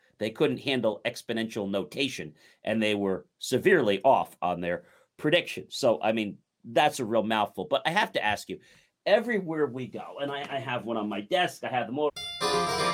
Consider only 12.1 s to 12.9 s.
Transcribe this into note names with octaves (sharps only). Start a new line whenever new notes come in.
F5
C4 D4 F4 G#4 F#5 B5
F3 G4
E4 A#4 F#5
F3 G3 A#3 C4 E4 F4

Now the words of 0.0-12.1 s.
They couldn't handle exponential notation and they were severely off on their predictions. So, I mean, that's a real mouthful. But I have to ask you everywhere we go, and I, I, have one on my desk, I have them all